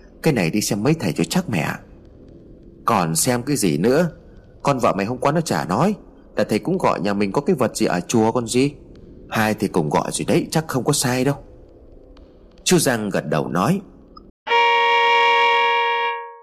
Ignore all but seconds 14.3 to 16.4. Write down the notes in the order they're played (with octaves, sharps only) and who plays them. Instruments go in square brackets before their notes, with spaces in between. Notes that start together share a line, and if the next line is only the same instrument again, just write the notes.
[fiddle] A#4 C#5